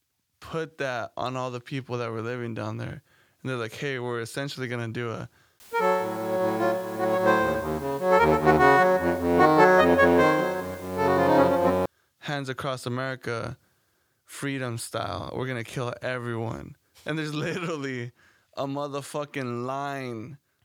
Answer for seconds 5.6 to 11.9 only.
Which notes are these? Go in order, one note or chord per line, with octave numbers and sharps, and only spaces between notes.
A#4
F#3 A4
A2
F#3
A2
F#3 F4
A2
F#3 F#4
C#5
A2
C5
D#2
D#2
C#3
F#3
A4
D#2 A#4
A4
D#2
F#4
C#3 F#4
F#3
F2
F2
D#3 F#4
F#3 A4
F2 D#5
F2 C#5
D#3 C5
F#3
F#2
F#2
C#3 A4
F#4
F3 F4
D#4
F#2 C#4
C#4
F#2
C4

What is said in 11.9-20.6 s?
hands across America, freedom style. We're gonna kill everyone." And there's literally a motherfucking line